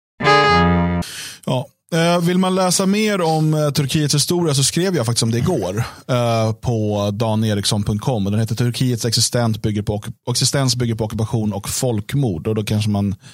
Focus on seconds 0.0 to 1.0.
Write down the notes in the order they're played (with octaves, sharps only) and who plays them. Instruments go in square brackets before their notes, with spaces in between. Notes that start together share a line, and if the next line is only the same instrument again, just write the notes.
[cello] D3 G#4
F2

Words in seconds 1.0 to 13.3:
Ja, eh, vill man läsa mer om eh, Turkiets historia så skrev jag faktiskt om det igår eh, på daneriksson.com. Den heter Turkiets existens bygger, på, existens bygger på ockupation och folkmord. Och då kanske man,